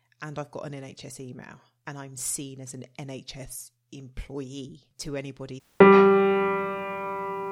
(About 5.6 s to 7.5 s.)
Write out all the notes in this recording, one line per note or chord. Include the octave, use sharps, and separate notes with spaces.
G3